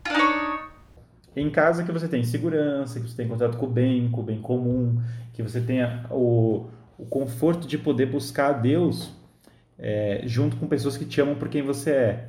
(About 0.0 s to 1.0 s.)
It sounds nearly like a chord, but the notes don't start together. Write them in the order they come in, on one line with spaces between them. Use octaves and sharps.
F4 D4 D#4 C#5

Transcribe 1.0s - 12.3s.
Em casa que você tem segurança, que você tem contato com o bem, com o bem comum, que você tenha o, o conforto de poder buscar a Deus é, junto com pessoas que te amam por quem você é.